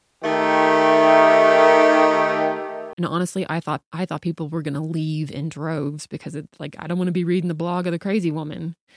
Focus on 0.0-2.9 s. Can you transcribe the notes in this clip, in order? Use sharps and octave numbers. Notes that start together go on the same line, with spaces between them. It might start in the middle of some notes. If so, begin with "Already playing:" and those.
D#3 A3 G4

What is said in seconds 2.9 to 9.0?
And honestly i thought i thought people were going to leave in droves because it's like i don't want to be reading the blog of the crazy woman